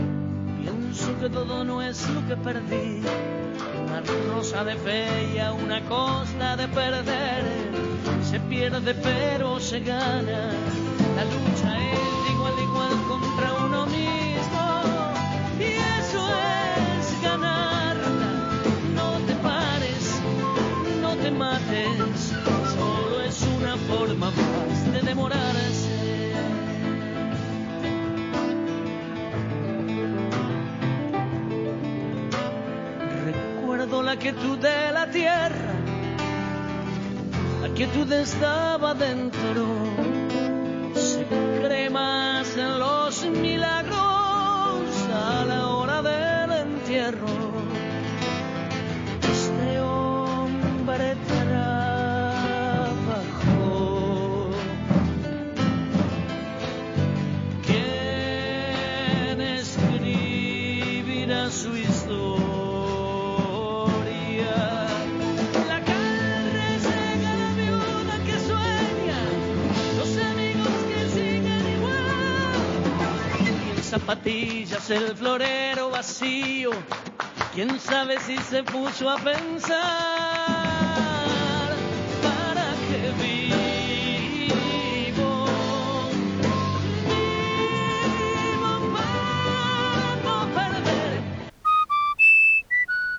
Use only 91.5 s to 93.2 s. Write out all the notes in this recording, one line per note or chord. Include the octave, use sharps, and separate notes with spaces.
D#6
D6
E7
B6
F#6